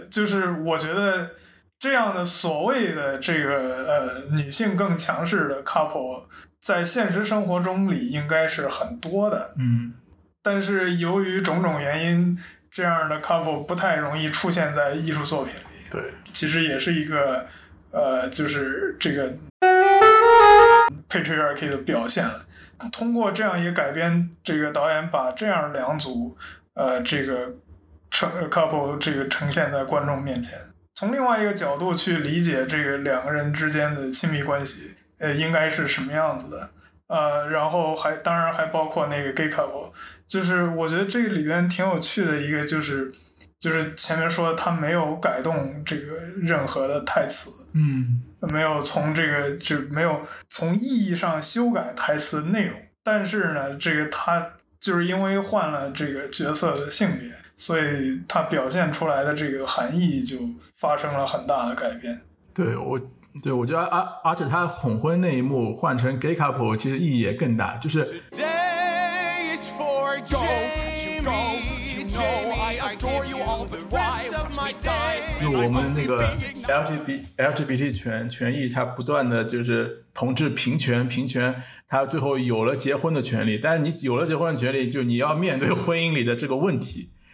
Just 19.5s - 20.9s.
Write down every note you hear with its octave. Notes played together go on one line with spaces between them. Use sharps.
F#4
G4
A4
A#4
G#4
A#4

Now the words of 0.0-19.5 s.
就是我觉得 这样的所谓的这个呃女性更强势的 couple，在现实生活中里应该是很多的。嗯，但是由于种种原因，这样的 couple 不太容易出现在艺术作品里。对，其实也是一个呃，就是这个